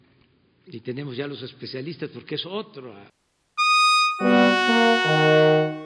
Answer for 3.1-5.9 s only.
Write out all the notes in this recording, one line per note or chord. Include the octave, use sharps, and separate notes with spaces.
D#6
C3 G3 B3 F#4
A#3
D#3